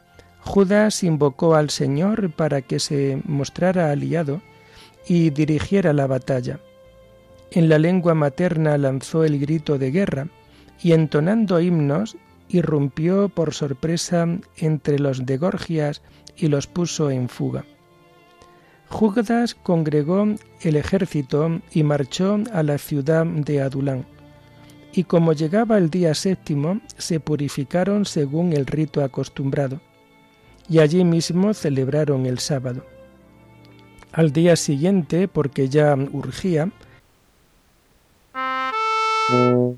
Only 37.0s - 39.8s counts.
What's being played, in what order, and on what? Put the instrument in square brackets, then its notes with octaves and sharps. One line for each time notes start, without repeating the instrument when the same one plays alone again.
[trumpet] C4
A4
[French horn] B2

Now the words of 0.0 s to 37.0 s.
Judas invocó al Señor para que se mostrara aliado y dirigiera la batalla. En la lengua materna lanzó el grito de guerra y entonando himnos irrumpió por sorpresa entre los de Gorgias y los puso en fuga. Judas congregó el ejército y marchó a la ciudad de Adulán. Y como llegaba el día séptimo, se purificaron según el rito acostumbrado y allí mismo celebraron el sábado. Al día siguiente, porque ya urgía,